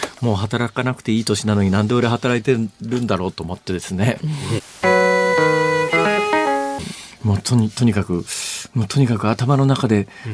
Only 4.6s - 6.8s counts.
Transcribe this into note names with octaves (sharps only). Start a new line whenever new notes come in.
F#3 B4
D#3
E3 G#4
G#3
D#4
C#4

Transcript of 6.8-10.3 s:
もうとにとにかく、もうとにかく頭の中で、